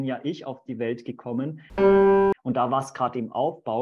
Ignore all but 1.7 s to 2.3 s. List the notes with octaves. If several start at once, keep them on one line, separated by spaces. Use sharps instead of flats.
G3